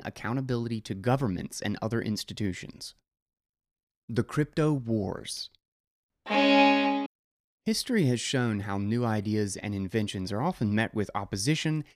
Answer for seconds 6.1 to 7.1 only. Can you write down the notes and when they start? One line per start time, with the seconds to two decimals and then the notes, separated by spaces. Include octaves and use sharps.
6.27 G#3 C#4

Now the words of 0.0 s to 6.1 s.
accountability to governments and other institutions. The Crypto Wars.